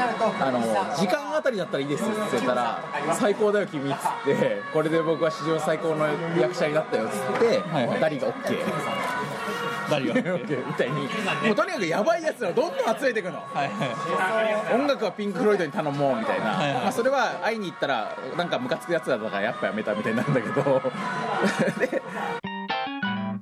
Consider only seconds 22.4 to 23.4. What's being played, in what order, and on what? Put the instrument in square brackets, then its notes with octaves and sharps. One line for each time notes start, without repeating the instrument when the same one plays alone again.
[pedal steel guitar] G3 A#5
[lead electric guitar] A#4 G5 [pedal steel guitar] C5 E5 A5
[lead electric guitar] C#4 [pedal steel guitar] G#5
[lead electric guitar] A2 G3 [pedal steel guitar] F#5 B5 F#6
[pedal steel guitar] E5 G5 B5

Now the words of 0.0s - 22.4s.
あの「時間あたりだったらいいです」って言ったら「最高だよ君」っつって「これで僕は史上最高の役者になったよ」っつって、はいはい。ダリが OK 誰がみたいにもうとにかくやばいやつらをどんどん集めていくの。はいは音楽はピンク・フロイドに頼もうみたいな、はいはい。まあ、それは会いに行ったらなんかムカつくやつだったからやっぱやめたみたいになるんだけど。で